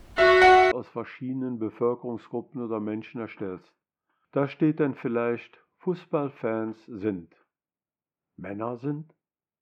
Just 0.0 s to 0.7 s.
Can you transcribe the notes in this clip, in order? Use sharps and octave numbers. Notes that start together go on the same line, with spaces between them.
F#4 E5
F#5